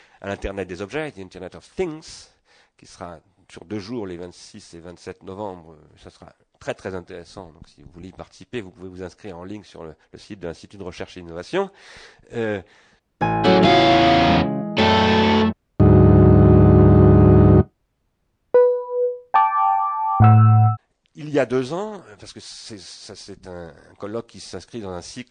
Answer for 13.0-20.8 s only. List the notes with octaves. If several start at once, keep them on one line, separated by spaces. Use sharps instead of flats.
A1 G#5
F#3 A3 C#4 E4 G#4 F#5
E2 C#3 B3 C#4 F4 F#4 F5
G#3
F#2 F#3 A3 A4 D5 G5
D2 G#2 F#3 D#4
B4
G5 A5 D6
A2 F#5 E6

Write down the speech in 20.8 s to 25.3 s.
il y a deux ans, parce que c'est un, colloque qui s'inscrit dans un cycle